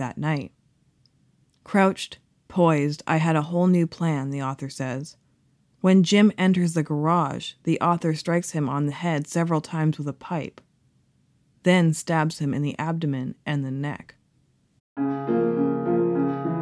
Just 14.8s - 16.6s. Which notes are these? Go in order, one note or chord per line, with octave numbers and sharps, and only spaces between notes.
C#3
F3 A#3 F4
C#3
F3 A#3 F4
C#3
E3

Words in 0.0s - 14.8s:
that night. Crouched, poised, I had a whole new plan, the author says. When Jim enters the garage, the author strikes him on the head several times with a pipe, then stabs him in the abdomen and the neck.